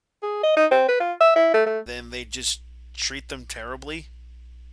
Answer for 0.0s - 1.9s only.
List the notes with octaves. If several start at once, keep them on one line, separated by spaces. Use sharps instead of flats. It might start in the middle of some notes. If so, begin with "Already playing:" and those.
G#4
D#5
D#4
C4
B4
F4
E5
E4
A3
A3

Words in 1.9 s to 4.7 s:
then they just treat them terribly.